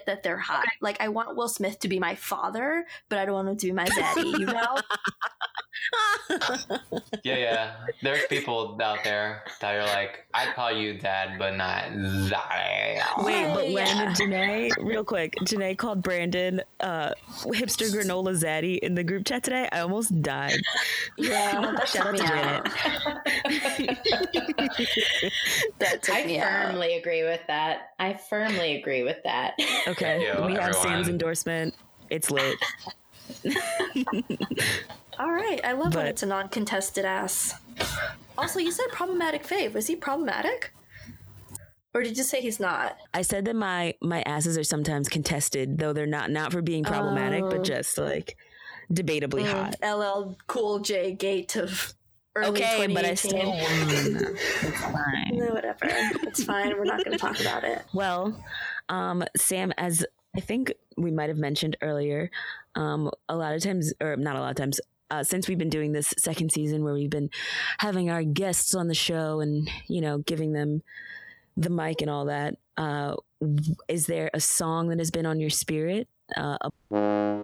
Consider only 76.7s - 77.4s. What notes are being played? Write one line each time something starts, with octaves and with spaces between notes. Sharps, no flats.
G#2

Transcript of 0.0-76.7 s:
that they're hot. Like I want Will Smith to be my father, but I don't want him to be my daddy, you know? Yeah, yeah. There's people out there that are like, I call you dad, but not daddy. Wait, but when Yeah. Janae, real quick, Janae called Brandon uh, hipster granola zaddy in the group chat today, I almost died. Yeah, that Shout out to Janet. That took I me out. firmly agree with that. I firmly agree with that. Okay, Yo, we have everyone. Sam's endorsement. It's lit. All right, I love when it's a non-contested ass. Also, you said problematic fave. Is he problematic? Or did you say he's not? I said that my my asses are sometimes contested, though they're not not for being problematic, Oh. but just like debatably hot. LL Cool J gate of early Okay, but I still won. It's fine. No, whatever. It's fine. We're not going to talk about it. Well, um, Sam, as I think we might have mentioned earlier, um, a lot of times, or not a lot of times, uh, since we've been doing this second season where we've been having our guests on the show and, you know, giving them the mic and all that, uh, is there a song that has been on your spirit, uh, a